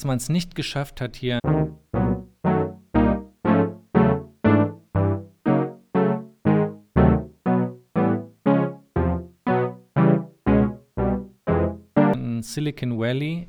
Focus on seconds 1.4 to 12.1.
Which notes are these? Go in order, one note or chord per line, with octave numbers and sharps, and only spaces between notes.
D2 C3 D#3
C2 A#2 F#3 B3
F#2 D#3 F#3 A3
C2 A#2 G3 A#3 D#4
G#2 F3 A3 C#4
E2 C#3 F#3 A3
G#2 E3 A3 D4
G2 E3 G3
C#3 F#3 A#3 D#4
C#3 F#3 A3
G#2 D#3 G#3
D2 C3 D#3 F#3 A3
B2 F#3 B3
A2 E3 G3 B3
C#3 F3 G#3 C#4
E2 C3 F3
B2 F#3 B3
C#3 E3 G3
C#2 B2 G#3 C#4
C2 B2 G3
F2 C3 E3 G#3 C4
D3 G3 A#3 D4